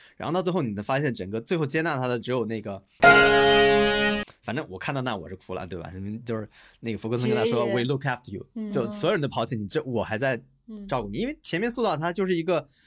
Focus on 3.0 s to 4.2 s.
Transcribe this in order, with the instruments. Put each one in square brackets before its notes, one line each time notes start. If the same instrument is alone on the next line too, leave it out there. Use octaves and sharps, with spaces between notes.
[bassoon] C#3 [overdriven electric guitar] G#3 [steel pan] F5